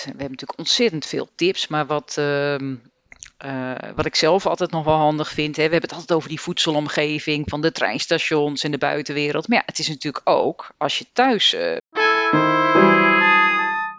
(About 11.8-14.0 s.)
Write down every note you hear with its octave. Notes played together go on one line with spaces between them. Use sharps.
E4 A4 G#5
D#3 C5
E3 F#3 G3 G#4
A5 D#6
A5